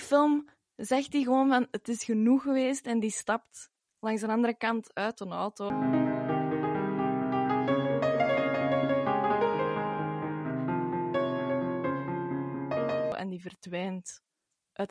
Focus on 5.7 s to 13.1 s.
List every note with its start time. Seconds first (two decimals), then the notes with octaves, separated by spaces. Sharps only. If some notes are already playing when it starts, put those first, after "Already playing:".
Already playing: C3 D#3 G#3 C4
5.81 C3
5.93 D#4
6.06 C3
6.28 D#3 G4
6.51 D#3
6.63 G#4
6.75 G3
6.98 C3 G4
7.21 C3
7.32 G4
7.45 C3 G#4
7.68 C#3 C#5
7.85 C#5
7.90 A#3
8.02 D#5
8.14 A#3
8.20 F5
8.29 C#5
8.37 C#3 D#5
8.54 D#5
8.61 C#3
8.72 C#5
8.83 C#3
8.89 C#5
9.06 G#3 G4
9.24 G#4
9.30 G#3
9.41 A#4
9.53 D#3
9.59 C5
9.76 G#3
9.98 D#3
10.22 D#3
10.45 C3
10.68 F3
10.92 F3
11.14 C3 C#5
11.38 C3
11.49 C#5
11.61 F3
11.84 C#3 C5
12.08 F3
12.31 C#3
12.54 C#3
12.71 D#5
12.77 A#3
12.89 D#5